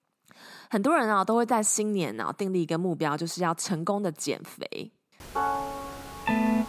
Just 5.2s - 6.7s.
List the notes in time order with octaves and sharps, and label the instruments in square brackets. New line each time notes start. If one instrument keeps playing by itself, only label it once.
[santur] C#4 A4 F#5
[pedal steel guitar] A3 B3 A5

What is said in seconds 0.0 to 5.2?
很多人啊，都会在新年呢订立一个目标，就是要成功的减肥。